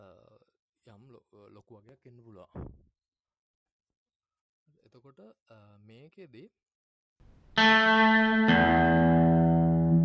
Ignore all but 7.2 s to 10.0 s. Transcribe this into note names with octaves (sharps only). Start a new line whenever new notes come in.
A3
E2